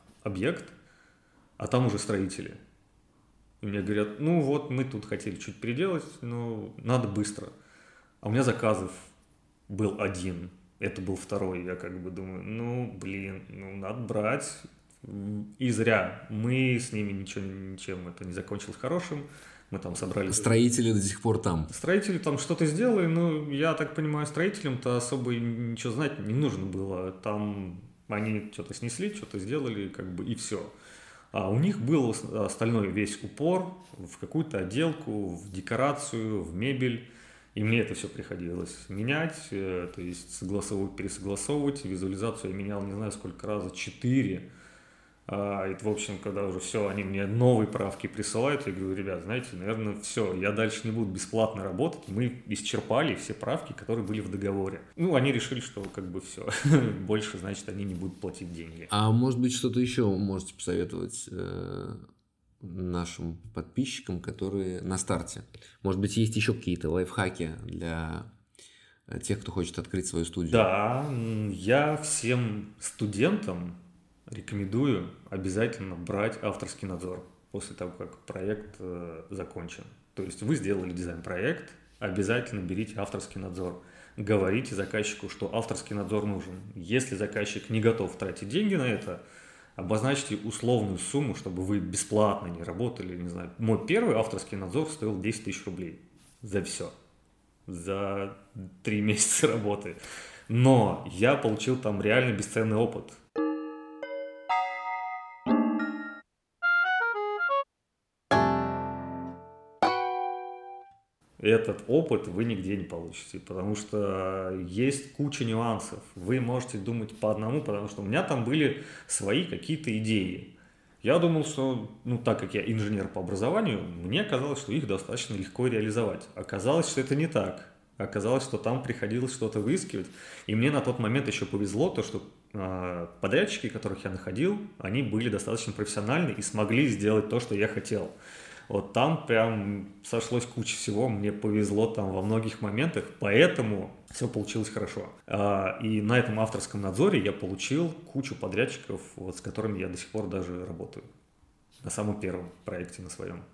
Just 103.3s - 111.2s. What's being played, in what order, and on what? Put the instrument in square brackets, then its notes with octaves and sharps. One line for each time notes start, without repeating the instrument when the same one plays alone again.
[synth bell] D#4 A#4
C#5
F#5 A#5 D#6 B6 C7
A3 A#3 D4 D#4
F6 A#6
[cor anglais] F5
F#5
A#4
G#4
F5
C#5
[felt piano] F2 C3 G3 [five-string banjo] A3 D4 G#5
[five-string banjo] F#4 B4 F#5 [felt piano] G5